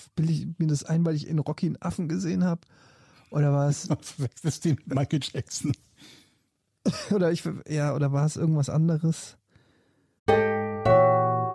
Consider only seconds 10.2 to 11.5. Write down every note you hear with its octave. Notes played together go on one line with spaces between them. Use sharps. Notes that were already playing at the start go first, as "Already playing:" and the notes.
G#2 G4 A4 D#5
A#2 E3 F#4 C#5 E5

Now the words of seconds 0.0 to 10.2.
bilde ich mir das ein, weil ich in Rocky einen Affen gesehen habe? Oder war es Verwechselst den mit Michael Jackson. oder ich ja oder war es irgendwas anderes?